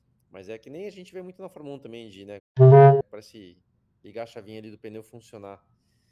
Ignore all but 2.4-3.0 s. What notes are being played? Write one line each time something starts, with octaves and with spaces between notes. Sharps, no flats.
C3
C#3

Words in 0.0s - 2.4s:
Mas é que nem a gente vê muito na Fórmula 1 também, de, né?